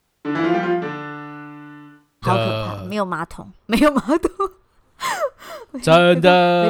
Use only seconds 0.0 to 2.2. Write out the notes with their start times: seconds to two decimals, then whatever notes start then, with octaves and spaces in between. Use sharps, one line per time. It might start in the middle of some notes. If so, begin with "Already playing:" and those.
0.25 D3 D4
0.35 E3 E4
0.43 F3 F4
0.54 G3 G4
0.63 F3 F4
0.82 D3 D4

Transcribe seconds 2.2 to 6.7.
好可怕，没有马桶， 没有马桶。真的。